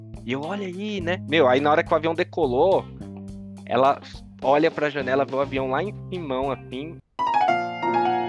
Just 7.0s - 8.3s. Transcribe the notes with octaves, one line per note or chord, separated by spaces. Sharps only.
B5
A#5
G#5
F#5
A#2 F3 F5
A#2 F3 A#5
G#5
F#5